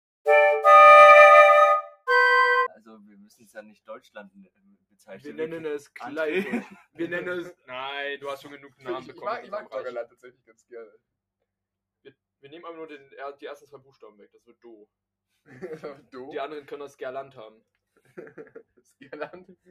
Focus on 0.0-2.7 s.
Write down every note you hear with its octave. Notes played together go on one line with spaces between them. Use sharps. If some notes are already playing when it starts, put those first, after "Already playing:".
A4 D5 G5
D5 E5 G5 D#6
B4 C6 G6